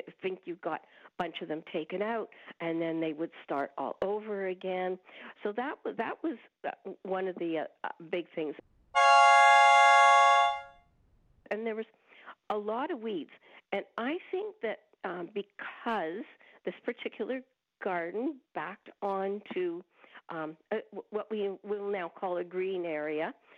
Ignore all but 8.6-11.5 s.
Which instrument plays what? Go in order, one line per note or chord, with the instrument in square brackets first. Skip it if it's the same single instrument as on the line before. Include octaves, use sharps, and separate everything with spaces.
[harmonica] C#5 F5 G#5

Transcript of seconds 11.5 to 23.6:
And there was a lot of weeds. And i think that um, because this particular garden backed onto um, uh, what we will now call a green area.